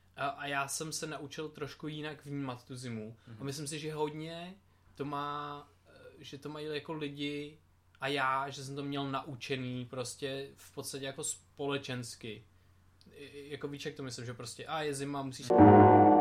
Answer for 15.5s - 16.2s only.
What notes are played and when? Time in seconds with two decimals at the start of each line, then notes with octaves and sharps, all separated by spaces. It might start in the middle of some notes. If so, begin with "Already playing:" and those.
Already playing: F3 A#3 D4 F#4
15.58 G#2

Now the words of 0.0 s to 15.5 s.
A, a já jsem se naučil trošku jinak vnímat tu zimu. Mm-hmm. A myslím si, že hodně to má, že to mají jako lidi a já, že jsem to měl naučený prostě v podstatě jako společensky. Jako víš, jak to myslím, že prostě a je zima, musíš mm-hmm.